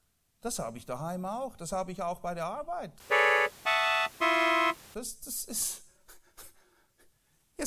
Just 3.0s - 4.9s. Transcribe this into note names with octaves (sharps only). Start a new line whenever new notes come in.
G#4 A4 B4 C#5 D5
E5 F#5 A5 C#6 D#6
E4 F4 E5 C6 C#6 D#6